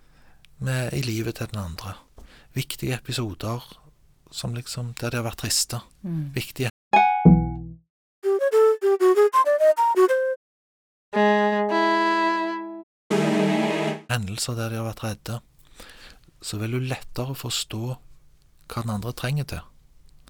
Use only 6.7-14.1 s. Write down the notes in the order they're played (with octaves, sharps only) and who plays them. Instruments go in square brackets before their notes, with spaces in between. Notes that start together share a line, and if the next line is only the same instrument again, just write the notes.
[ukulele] F#5 G#5
[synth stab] B1 E3
[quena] G4
C#5
A4
G4
F#4
G#4
C6
D5
D#5
A#5
F#4
C5
[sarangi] G#3
E4
[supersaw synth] D#3 G3 A3 D#4 E4 G#4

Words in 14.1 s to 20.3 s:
hendelser der de har vært redde, så vil du lettere forstå hva den andre trenger til